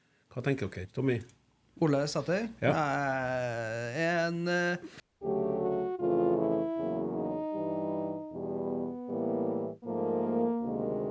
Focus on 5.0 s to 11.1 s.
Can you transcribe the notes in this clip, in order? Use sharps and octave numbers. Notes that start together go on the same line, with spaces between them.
D2 C#3 F#3 A3 G4
F#4
F2 C#3 E3 A3 F4
E4
E2 C#3 F#3 A#3
D#4
G2 E3 G3
E2 B2 G3
B3
A2 E3 G3 A#3
G#2 F3 A3 A#3
D2 C3 D#3 G#3